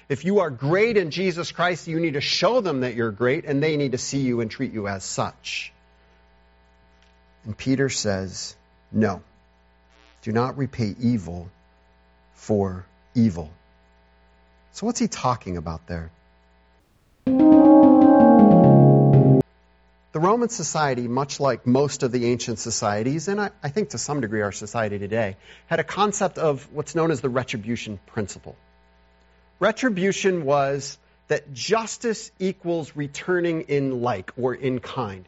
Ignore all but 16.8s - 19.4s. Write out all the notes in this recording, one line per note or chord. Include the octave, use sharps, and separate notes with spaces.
C4
D#4
C#4
D#4
C4
C#4
A#3
G#3
F3
C#3
C3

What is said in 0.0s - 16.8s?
If you are great in Jesus Christ, you need to show them that you're great and they need to see you and treat you as such. And Peter says, no. Do not repay evil for evil. So, what's he talking about there?